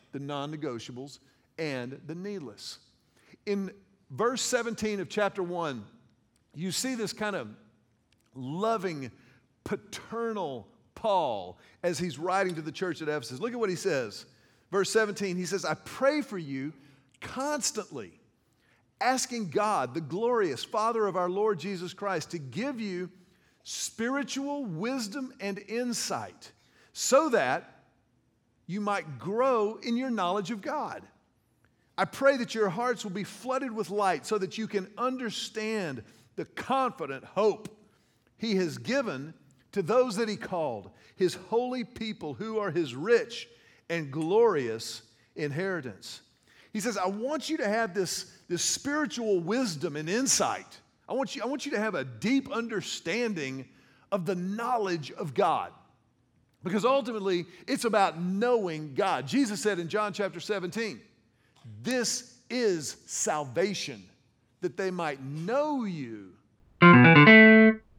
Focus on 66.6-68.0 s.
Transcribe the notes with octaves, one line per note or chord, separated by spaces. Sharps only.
F3
B2
E3
D3
A3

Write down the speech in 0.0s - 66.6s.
the non negotiables and the needless. In verse 17 of chapter 1, you see this kind of loving, paternal Paul as he's writing to the church at Ephesus. Look at what he says. Verse 17, he says, I pray for you constantly, asking God, the glorious Father of our Lord Jesus Christ, to give you spiritual wisdom and insight so that you might grow in your knowledge of God. I pray that your hearts will be flooded with light so that you can understand the confident hope He has given to those that He called, His holy people who are His rich and glorious inheritance. He says, I want you to have this, this spiritual wisdom and insight. I want, you, I want you to have a deep understanding of the knowledge of God. Because ultimately, it's about knowing God. Jesus said in John chapter 17, This is salvation, that they might know you,